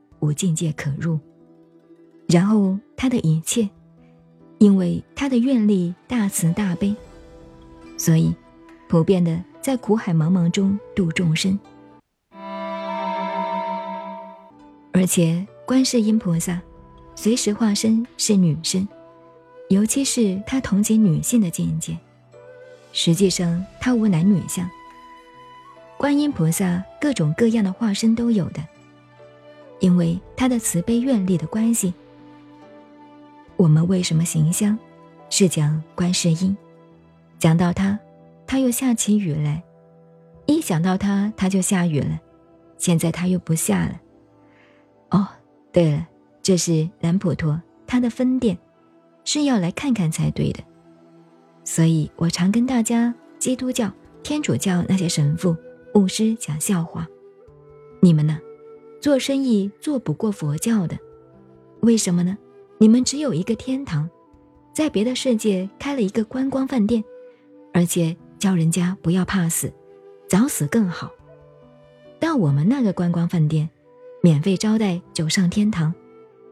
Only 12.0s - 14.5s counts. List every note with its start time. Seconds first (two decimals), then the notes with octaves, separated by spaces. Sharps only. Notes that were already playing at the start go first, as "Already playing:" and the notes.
12.35 G3 E4
12.87 A#5